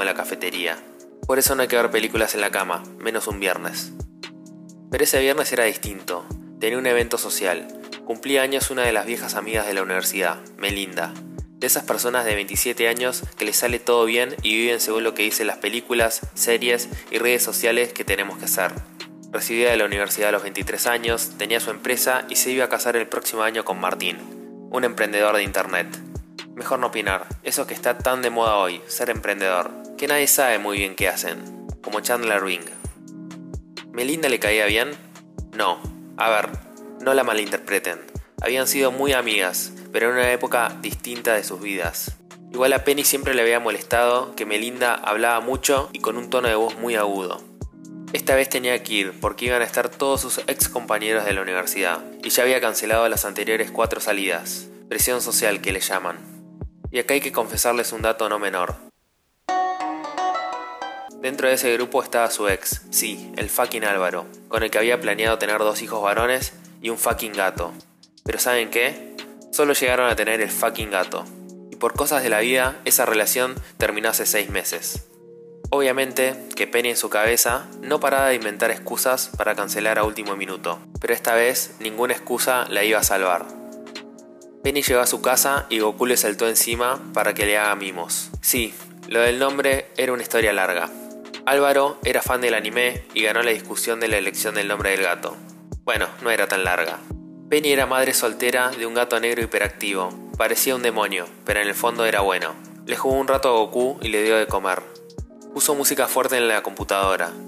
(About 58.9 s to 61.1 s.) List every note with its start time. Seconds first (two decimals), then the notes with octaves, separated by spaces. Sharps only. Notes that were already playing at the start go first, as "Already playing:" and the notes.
59.49 F#4
59.80 D#3
60.04 D4
60.18 F#4
60.34 E5
60.53 B4
60.82 G5